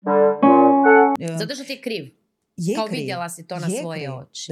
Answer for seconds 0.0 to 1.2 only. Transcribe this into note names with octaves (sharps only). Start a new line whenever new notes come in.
D3 G3
A#2 C#4
A4 F#5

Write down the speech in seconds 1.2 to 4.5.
e, Zato što ti je kriv. je kao kriv. vidjela si to na Je svoje kriv, oči.